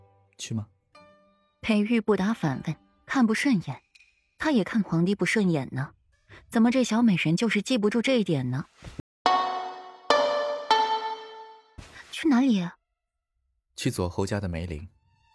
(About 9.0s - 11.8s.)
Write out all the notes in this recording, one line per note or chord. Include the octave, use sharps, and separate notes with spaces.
F#4
D5
A4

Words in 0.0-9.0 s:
去吗？裴玉不答反问，看不顺眼，他也看皇帝不顺眼呢。怎么这小美人就是记不住这一点呢？